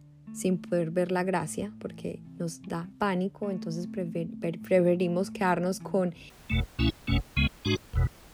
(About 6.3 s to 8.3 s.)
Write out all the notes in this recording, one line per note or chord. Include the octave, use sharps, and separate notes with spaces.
F#1 E2 B2 A3
C#2 B2 A3 C#4 E4
F#1 E2 B2 A3 C#4
C#2 C#3 G#3 B3
G#2 G#3 D4 F#4
F#1 E2 B2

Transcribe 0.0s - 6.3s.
sin poder ver la gracia, porque nos da pánico, entonces preferimos quedarnos con